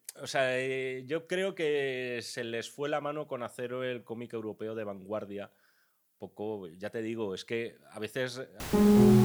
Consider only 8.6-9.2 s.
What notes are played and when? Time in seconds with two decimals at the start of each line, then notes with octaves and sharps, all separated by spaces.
8.73 G#3
8.96 B2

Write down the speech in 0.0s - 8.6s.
O sea, eh, yo creo que se les fue la mano con hacer el cómic europeo de vanguardia. Poco, ya te digo, es que a veces